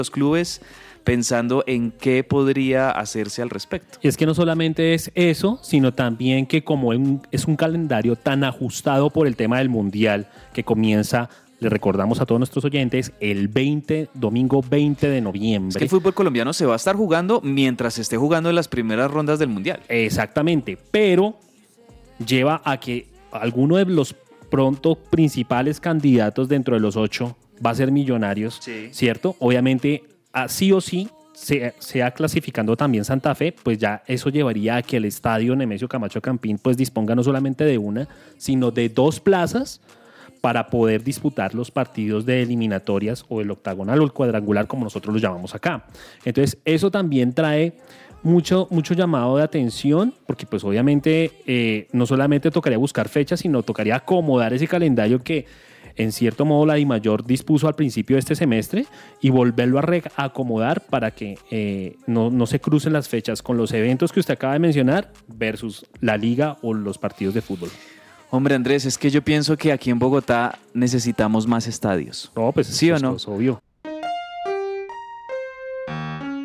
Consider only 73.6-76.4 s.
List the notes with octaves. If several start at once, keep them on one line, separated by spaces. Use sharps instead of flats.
D#4
F5
G4
A#5
C5
D#2
C#4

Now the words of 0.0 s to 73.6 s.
los clubes pensando en qué podría hacerse al respecto. Y es que no solamente es eso, sino también que como es un calendario tan ajustado por el tema del Mundial que comienza le recordamos a todos nuestros oyentes, el 20, domingo 20 de noviembre. Es que el fútbol colombiano se va a estar jugando mientras se esté jugando en las primeras rondas del Mundial. Exactamente, pero lleva a que alguno de los pronto principales candidatos dentro de los ocho va a ser Millonarios, sí. ¿cierto? Obviamente sí o sí sea, clasificando también Santa Fe, pues ya eso llevaría a que el estadio Nemesio Camacho Campín pues disponga no solamente de una, sino de dos plazas para poder disputar los partidos de eliminatorias o el octagonal o el cuadrangular como nosotros lo llamamos acá. Entonces eso también trae mucho, mucho llamado de atención, porque pues obviamente eh, no solamente tocaría buscar fechas, sino tocaría acomodar ese calendario que en cierto modo la DIMAYOR dispuso al principio de este semestre y volverlo a acomodar para que eh, no, no se crucen las fechas con los eventos que usted acaba de mencionar versus la liga o los partidos de fútbol. Hombre, Andrés, es que yo pienso que aquí en Bogotá necesitamos más estadios. No, pues sí o no. Es obvio.